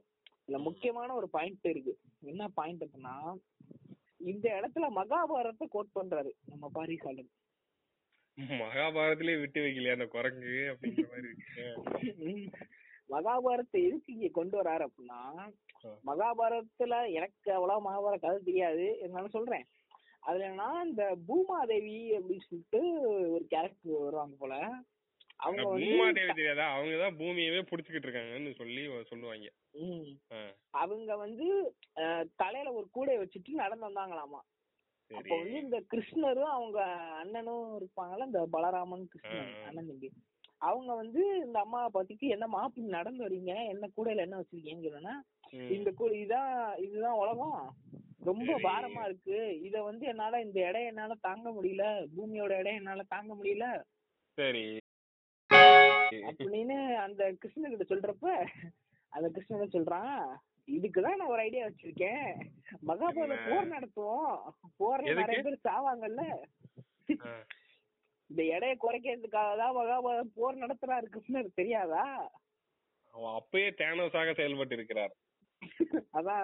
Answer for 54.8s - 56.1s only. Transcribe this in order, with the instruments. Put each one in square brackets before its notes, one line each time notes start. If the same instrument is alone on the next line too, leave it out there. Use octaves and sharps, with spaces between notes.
[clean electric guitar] G#4 C#5 F#5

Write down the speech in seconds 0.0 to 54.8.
இதுல முக்கியமான ஒரு பாயிண்ட் இருக்கு. என்ன பாயிண்ட் அப்படின்னா இந்த இடத்துல மகாபாரதத்தை கோட் பண்றாரு நம்ம பாரிசாலன் மகாபாரதத்திலே விட்டு வைக்கலையா அந்த குரங்கு அப்படிங்கிற மாதிரி இருக்கு. மகாபாரதத்தை எதுக்கு இங்க கொண்டு வராரு அப்படின்னா. மகாபாரதத்துல எனக்கு அவ்வளவு மகாபாரத கதை தெரியாது இருந்தாலும் சொல்றேன். அதுல நான் இந்த பூமாதேவி அப்படின்னு சொல்லிட்டு ஒரு கேரக்டர் வருவாங்க போல அவங்க பூமா தேவி தெரியாதா? அவங்கதான் பூமியவே புடிச்சுக்கிட்டு இருக்காங்கன்னு சொல்லி சொல்லுவாங்க. அவங்க வந்து தலையில ஒரு கூடையை வச்சுட்டு நடந்து வந்தாங்களாமா? அப்ப வந்து இந்த கிருஷ்ணரும் அவங்க அண்ணனும் இருப்பாங்கல்ல இந்த பலராமன் கிருஷ்ணன். அண்ணன் தம்பி. அவங்க வந்து இந்த அம்மாவை பார்த்துட்டு என்ன மாப்பி நடந்து வரீங்க என்ன கூடையில என்ன வச்சிருக்கீங்கன்னு. இந்த கூடை இதான் இதுதான் உலகம். ரொம்ப. பாரமா இருக்கு. இத வந்து என்னால இந்த எடையை என்னால தாங்க முடியல. பூமியோட எடையை என்னால தாங்க முடியல. சரி.